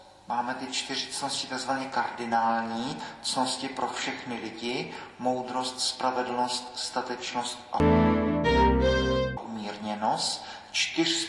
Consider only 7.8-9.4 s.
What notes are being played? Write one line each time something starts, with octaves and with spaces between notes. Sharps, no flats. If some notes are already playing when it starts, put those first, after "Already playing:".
Already playing: E2 E3 A3 D4
C2 C3 G3 A#3 A#4
C5